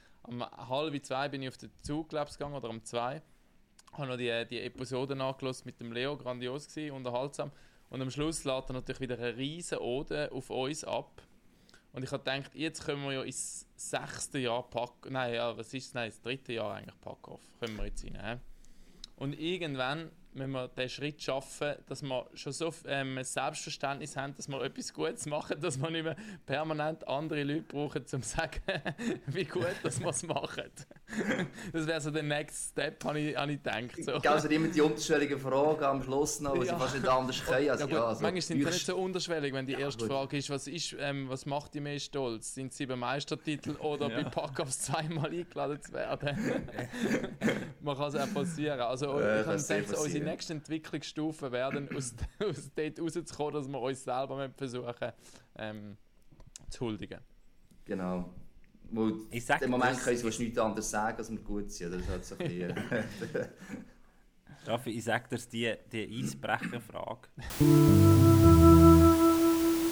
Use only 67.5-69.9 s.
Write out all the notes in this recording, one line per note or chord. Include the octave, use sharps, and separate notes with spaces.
D3 E4
G2
C3
E2
E3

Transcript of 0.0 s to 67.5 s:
um halb zwei bin ich auf den Zug, gegangen, oder um zwei. Habe noch die, die Episode nachgelassen mit dem Leo, grandios gewesen, unterhaltsam. Und am Schluss lädt er natürlich wieder eine riesen Ode auf uns ab und ich habe gedacht, jetzt können wir ja ins sechste Jahr packen. Nein, ja, was ist es? Nein, das dritte Jahr eigentlich Pack-Off. Können wir jetzt rein. Und irgendwann wenn wir den Schritt schaffen, dass wir schon so ähm, Selbstverständnis haben, dass wir etwas Gutes machen, dass wir nicht mehr permanent andere Leute brauchen, um zu sagen, wie gut dass wir es machen. das wäre so der Next Step, habe ich, hab ich gedacht. So. Also immer die unterschwelligen Fragen am Schluss noch, die ja. fast nicht anders können. Also, ja, ja, also, manchmal sind sie nicht so unterschwellig, wenn die ja, erste gut. Frage ist, was, ist ähm, was macht die mehr stolz? Sind sie beim Meistertitel oder bei Packoffs zweimal eingeladen zu werden? Man kann es auch passieren. Also, äh, ich habe unsere nächste Entwicklungsstufe werden, aus, aus dort rauszukommen, dass wir uns selber versuchen ähm, zu huldigen. Genau. Weil ich sag, im Moment können sie nichts anderes sagen, als wir gut sind. Das ist halt so ein bisschen, Raffi, ich sage dir, die, die Eisbrecherfrage